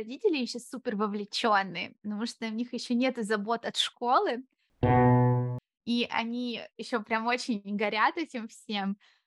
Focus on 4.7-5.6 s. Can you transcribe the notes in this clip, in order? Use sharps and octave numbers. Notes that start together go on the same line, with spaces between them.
B2